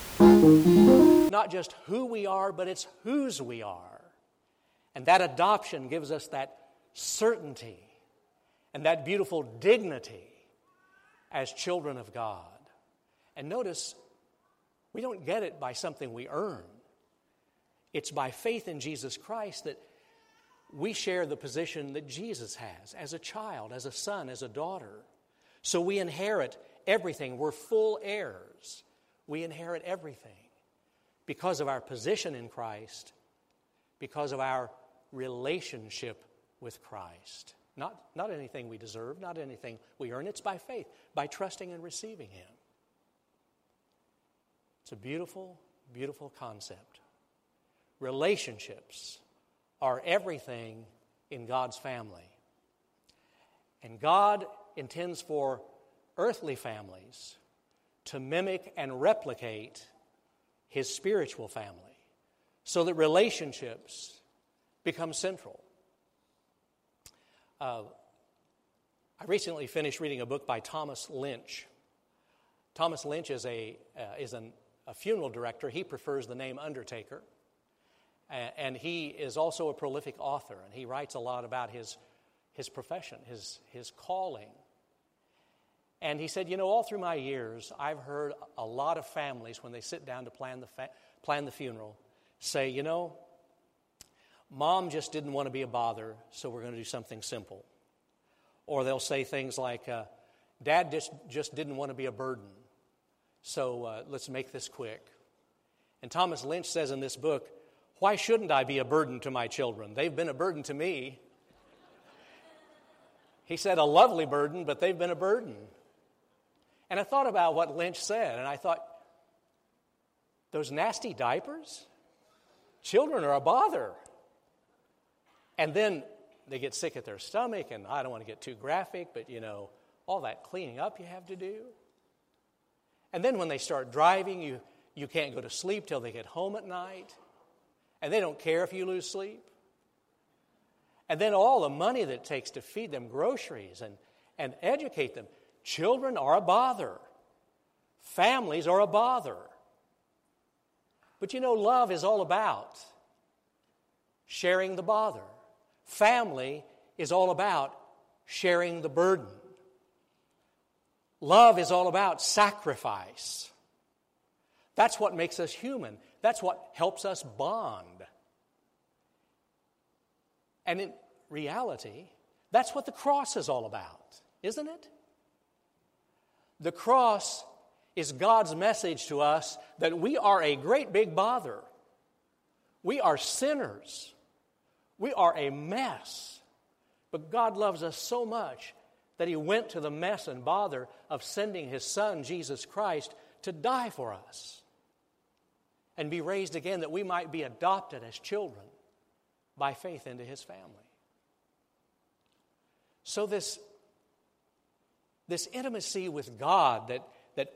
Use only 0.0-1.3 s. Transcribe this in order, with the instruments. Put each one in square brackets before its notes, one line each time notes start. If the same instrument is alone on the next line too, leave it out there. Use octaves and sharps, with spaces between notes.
[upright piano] G#3 [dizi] F4
[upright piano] D#3
[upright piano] F3 [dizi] F4
[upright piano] G#3
C4
D#4